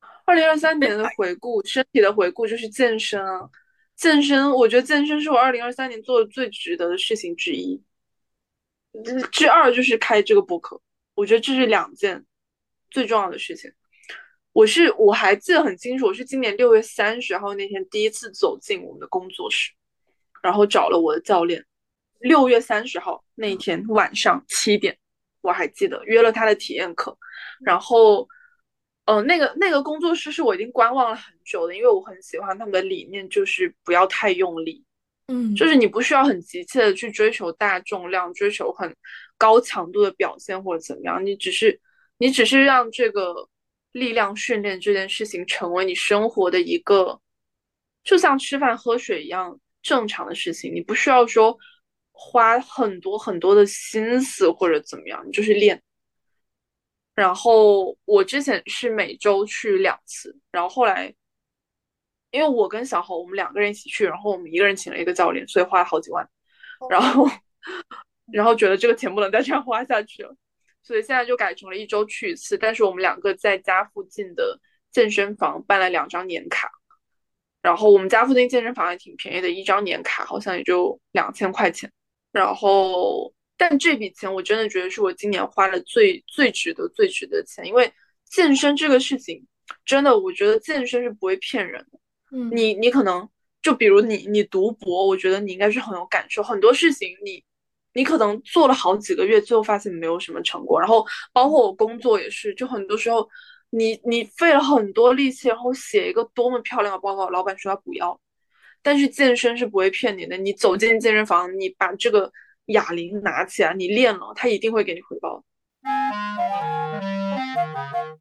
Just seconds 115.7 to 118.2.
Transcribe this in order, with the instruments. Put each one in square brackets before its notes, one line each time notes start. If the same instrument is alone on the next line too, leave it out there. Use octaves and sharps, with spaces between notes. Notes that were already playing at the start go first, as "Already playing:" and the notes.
[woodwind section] C4 [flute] G#5
[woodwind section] G#3
[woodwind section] G3 [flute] F5
[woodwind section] F3 [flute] G5
[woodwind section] D#3 [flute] G#5
[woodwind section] G#3
G3
C#4
[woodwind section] C4 [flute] G5
[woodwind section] D#3 [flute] F5
[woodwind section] C#3 [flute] G5
[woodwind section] D#3 [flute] F5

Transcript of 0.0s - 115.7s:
二零二三年的回顾，身体的回顾就是健身啊。健身，我觉得健身是我二零二三年做的最值得的事情之一。之二就是开这个播客，我觉得这是两件最重要的事情。我是我还记得很清楚，我是今年六月三十号那天第一次走进我们的工作室，然后找了我的教练。六月三十号那天晚上七点，我还记得约了他的体验课，然后，呃，那个那个工作室是我已经观望了很久的，因为我很喜欢他们的理念，就是不要太用力，嗯就是你不需要很急切的去追求大重量，追求很高强度的表现或者怎么样，你只是你只是让这个力量训练这件事情成为你生活的一个，就像吃饭喝水一样正常的事情，你不需要说花很多很多的心思或者怎么样，你就是练。然后我之前是每周去两次，然后后来因为我跟小侯我们两个人一起去，然后我们一个人请了一个教练，所以花了好几万。然后然后觉得这个钱不能再这样花下去了，所以现在就改成了一周去一次。但是我们两个在家附近的健身房办了两张年卡，然后我们家附近健身房也挺便宜的，一张年卡好像也就两千块钱。然后，但这笔钱我真的觉得是我今年花的最最值得、最值得的钱，因为健身这个事情，真的，我觉得健身是不会骗人的。你你可能就比如你你读博，我觉得你应该是很有感受，很多事情你你可能做了好几个月，最后发现没有什么成果。然后包括我工作也是，就很多时候你你费了很多力气，然后写一个多么漂亮的报告，老板说他不要。但是健身是不会骗你的，你走进健身房，你把这个哑铃拿起来，你练了，他一定会给你回报。